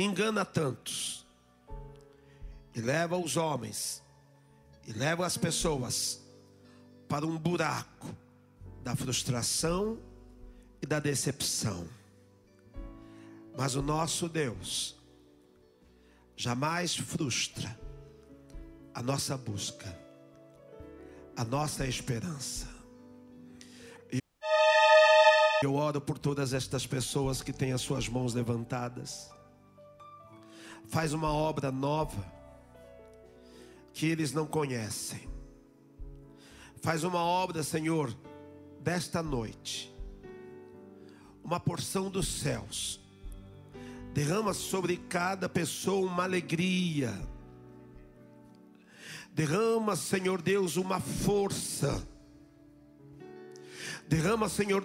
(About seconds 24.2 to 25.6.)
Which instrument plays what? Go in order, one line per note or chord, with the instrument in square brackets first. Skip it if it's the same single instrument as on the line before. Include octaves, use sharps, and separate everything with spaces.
[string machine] D#5 A5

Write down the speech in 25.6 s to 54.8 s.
eu oro por todas estas pessoas que têm as suas mãos levantadas. Faz uma obra nova que eles não conhecem. Faz uma obra, Senhor, desta noite. Uma porção dos céus Derrama sobre cada pessoa uma alegria. Derrama, Senhor Deus, uma força. Derrama, Senhor